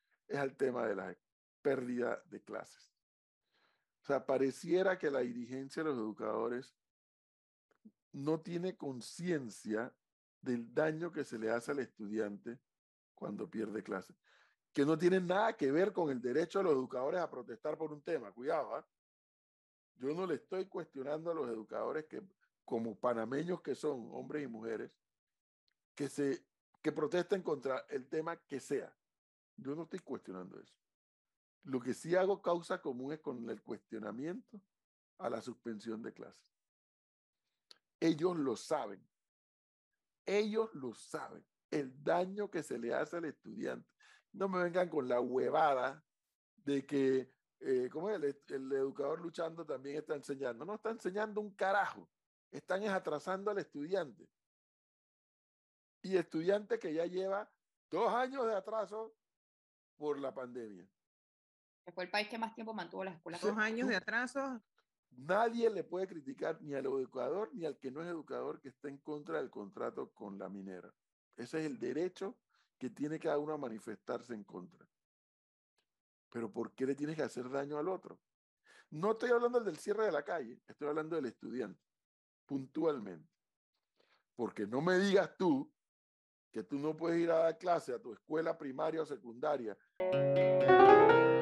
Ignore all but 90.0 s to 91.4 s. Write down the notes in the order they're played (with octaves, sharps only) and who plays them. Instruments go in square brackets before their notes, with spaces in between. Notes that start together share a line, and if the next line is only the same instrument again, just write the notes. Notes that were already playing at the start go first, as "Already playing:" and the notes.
Already playing: [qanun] F#3 A3
C#3
F#3 A3
C3
[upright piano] F#4
G4
[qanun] E3 G3 [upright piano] G#4
[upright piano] A4
[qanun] C3 [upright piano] A#4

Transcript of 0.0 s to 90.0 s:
es al tema de la pérdida de clases. O sea, pareciera que la dirigencia de los educadores no tiene conciencia del daño que se le hace al estudiante cuando pierde clases, que no tiene nada que ver con el derecho de los educadores a protestar por un tema. Cuidado, ¿ah? Yo no le estoy cuestionando a los educadores que, como panameños que son, hombres y mujeres, que, se, que protesten contra el tema que sea. Yo no estoy cuestionando eso. Lo que sí hago causa común es con el cuestionamiento a la suspensión de clases. Ellos lo saben. Ellos lo saben. El daño que se le hace al estudiante. No me vengan con la huevada de que, eh, ¿cómo es? El, el educador luchando también está enseñando. No está enseñando un carajo. Están es atrasando al estudiante. Y estudiante que ya lleva dos años de atraso por la pandemia. Que fue el país que más tiempo mantuvo las escuelas. Dos años de atraso. Nadie le puede criticar ni al educador ni al que no es educador que está en contra del contrato con la minera. Ese es el derecho que tiene cada uno a manifestarse en contra. Pero ¿por qué le tienes que hacer daño al otro? No estoy hablando del cierre de la calle, estoy hablando del estudiante, puntualmente. Porque no me digas tú tú no puedes ir a dar clase a tu escuela primaria o secundaria